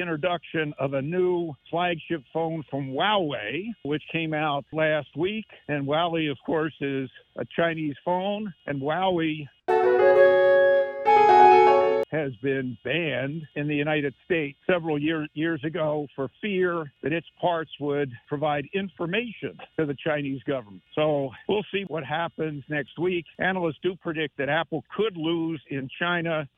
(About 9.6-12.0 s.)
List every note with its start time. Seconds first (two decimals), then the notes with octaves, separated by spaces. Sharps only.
9.68 F#4 A4
9.83 F#4 B4
9.99 G#4 C#5
10.15 G#4 C#5
11.05 A4 G#5
11.16 G#4
11.29 F#4
11.40 F#4
11.51 A4
11.67 C#5
11.81 A4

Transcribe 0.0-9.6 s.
introduction of a new flagship phone from Huawei, which came out last week. And Huawei, of course, is a Chinese phone, and Huawei